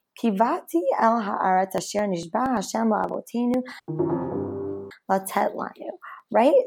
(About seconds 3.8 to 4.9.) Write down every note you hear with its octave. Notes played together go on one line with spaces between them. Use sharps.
D#3
F#2
F2
C3
G2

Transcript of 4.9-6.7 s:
latet lanu. Right?